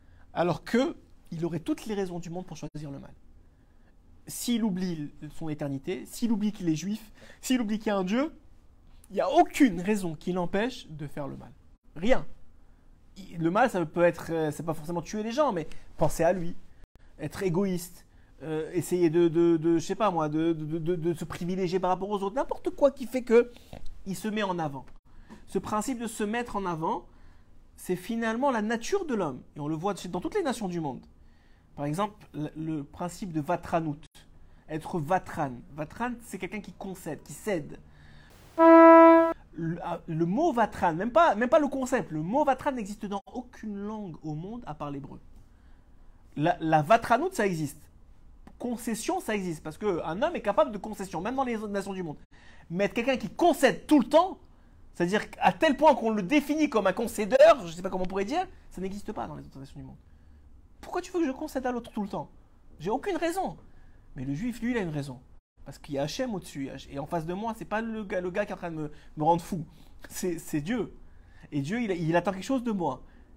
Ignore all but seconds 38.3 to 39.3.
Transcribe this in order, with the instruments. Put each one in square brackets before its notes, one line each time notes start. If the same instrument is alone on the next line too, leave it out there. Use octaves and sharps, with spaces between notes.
[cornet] E4